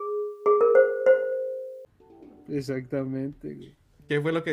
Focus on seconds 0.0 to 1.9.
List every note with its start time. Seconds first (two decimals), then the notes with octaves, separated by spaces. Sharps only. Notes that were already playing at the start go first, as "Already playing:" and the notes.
Already playing: G#4
0.46 G#4
0.61 A#4
0.75 C5
1.06 C5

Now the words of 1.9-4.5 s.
Exactamente, ¿Qué fue lo que